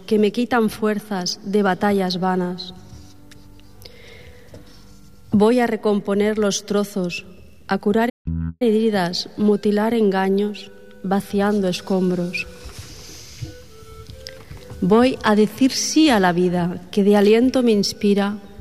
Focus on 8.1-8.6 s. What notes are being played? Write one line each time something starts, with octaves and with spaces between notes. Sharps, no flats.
E2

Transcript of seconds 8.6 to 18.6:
heridas, mutilar engaños, vaciando escombros. Voy a decir sí a la vida, que de aliento me inspira